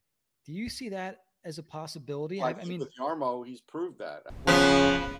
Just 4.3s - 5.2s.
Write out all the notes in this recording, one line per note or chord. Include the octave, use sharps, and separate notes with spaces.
C#3 F3 B3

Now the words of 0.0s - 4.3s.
Do you see that as a possibility? Well, I, I, mean, with Jarmo, he's proved that.